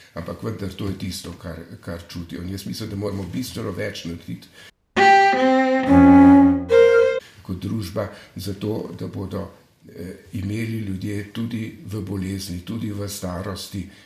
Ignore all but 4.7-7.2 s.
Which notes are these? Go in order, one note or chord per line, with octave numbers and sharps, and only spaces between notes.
G4
C4
F2 C#4
A#4 C5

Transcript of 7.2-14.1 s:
kot družba, zato da bodo imeli ljudje tudi v bolezni, tudi v starosti,